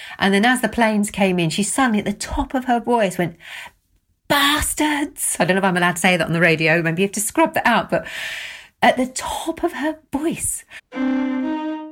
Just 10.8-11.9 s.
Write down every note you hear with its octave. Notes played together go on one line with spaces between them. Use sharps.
C4 D4
D#4